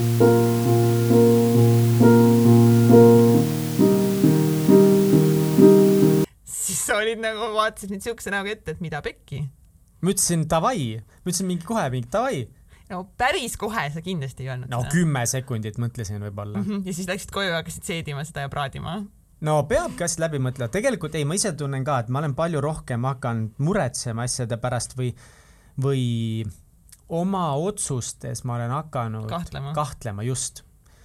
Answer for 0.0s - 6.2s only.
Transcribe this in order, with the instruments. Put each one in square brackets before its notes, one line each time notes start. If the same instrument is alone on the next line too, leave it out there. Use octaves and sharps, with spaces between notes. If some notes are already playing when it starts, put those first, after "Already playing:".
Already playing: [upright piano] A#2
A#3 F4 A#4
A#2
A#3 F4 A#4
A#2
A#3 F4 A#4
A#2
A#3 F4 A#4
D#3
G3 D#4
D#3
G3 D#4
D#3
G3 D#4
D#3